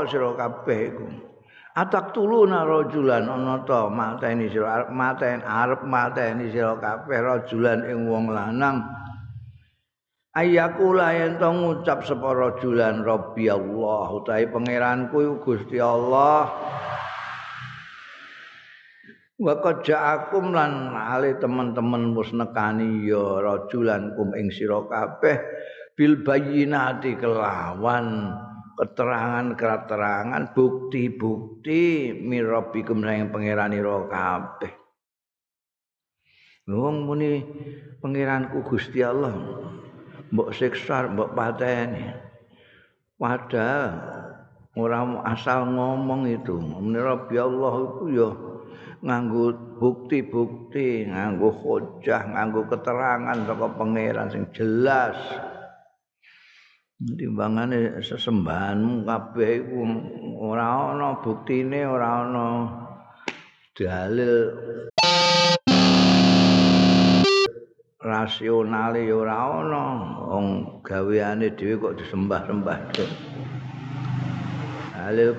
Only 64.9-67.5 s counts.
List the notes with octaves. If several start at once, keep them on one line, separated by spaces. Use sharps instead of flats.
C5 A5
F#3 C4
G4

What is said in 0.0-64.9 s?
sira kabeh iku. Atak tuluna rajulan ana ta mateni sira maten arep mateni sira kabeh rajulan ing wong lanang. Ayakula yen to ngucap sapa rajulan rabbi Allah. Utahe pangeranku Gusti Allah wa ja'akum lan ale teman-teman mus nekani ya rajulan kum ing sira kabeh bil bayyinati kelawan keterangan-keterangan bukti-bukti mirabikum sayang pangerani ro kabeh. Wong muni pangeranku Gusti Allah mbok siksa mbok pateni. Padahal ora asal ngomong itu. Menirabi Allah itu ya nganggo bukti-bukti nganggo hujah nganggo keterangan saka pangeran sing jelas. Timbangane sesembahanmu kabeh iku ora ana buktine ora ana dalil